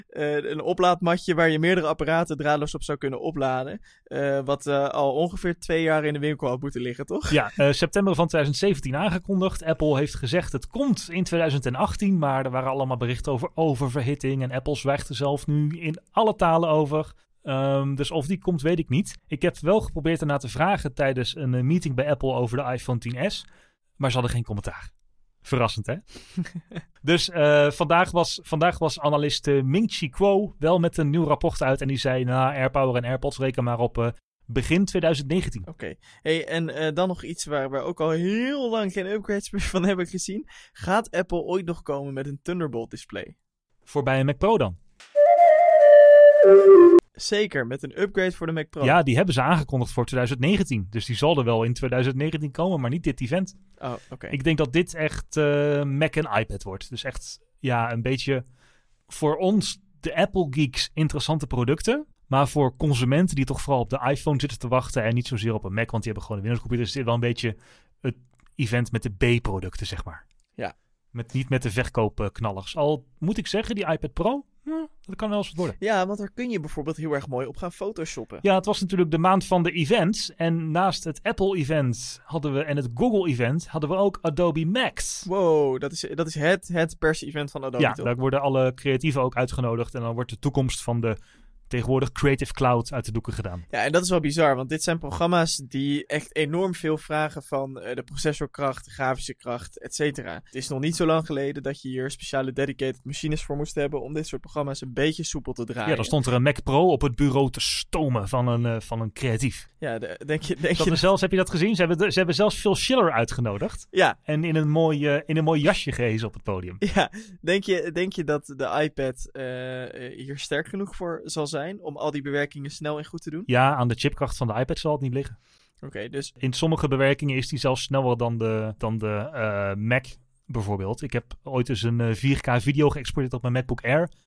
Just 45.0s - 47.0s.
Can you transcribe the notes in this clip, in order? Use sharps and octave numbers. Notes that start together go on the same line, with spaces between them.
D5
F5
F5
D#5
F5
D#5
D5
G4
F4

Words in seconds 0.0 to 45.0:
Uh, een oplaadmatje waar je meerdere apparaten draadloos op zou kunnen opladen. Uh, wat uh, al ongeveer twee jaar in de winkel had moeten liggen, toch? Ja, september van 2017 aangekondigd. Apple heeft gezegd het komt in 2018, maar er waren allemaal berichten over oververhitting. En Apple zwijgt er zelf nu in alle talen over. Um, dus of die komt, weet ik niet. Ik heb wel geprobeerd ernaar te vragen tijdens een meeting bij Apple over de iPhone 10s. Maar ze hadden geen commentaar. Verrassend, hè? dus uh, vandaag, was, vandaag was analist uh, Ming-Chi Kuo wel met een nieuw rapport uit. En die zei, nou, AirPower en AirPods reken maar op uh, begin 2019. Oké. Okay. Hey, en dan nog iets waar we ook al heel lang geen upgrades meer van hebben gezien. Gaat Apple ooit nog komen met een Thunderbolt display? Voorbij een Mac Pro dan?